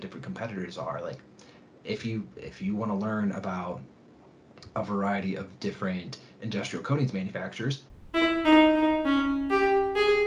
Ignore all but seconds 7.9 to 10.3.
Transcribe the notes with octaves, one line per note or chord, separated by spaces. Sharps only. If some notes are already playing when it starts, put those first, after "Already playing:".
E4
D#4
D#4
C#4
G4
G#4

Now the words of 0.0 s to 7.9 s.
different competitors are. Like if you if you want to learn about a variety of different industrial coatings manufacturers,